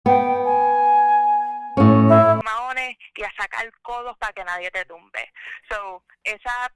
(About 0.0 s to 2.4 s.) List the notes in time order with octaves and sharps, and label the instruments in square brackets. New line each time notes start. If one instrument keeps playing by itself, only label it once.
[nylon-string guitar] B3 [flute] G5
[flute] G#5
[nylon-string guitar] A2 C#4
[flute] E4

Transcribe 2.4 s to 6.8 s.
maones y a sacar codos para que nadie te tumbe. So, esa